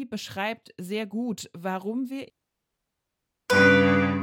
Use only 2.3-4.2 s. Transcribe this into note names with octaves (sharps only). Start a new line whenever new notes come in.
G2 C#3 B4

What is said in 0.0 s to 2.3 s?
beschreibt sehr gut, warum wir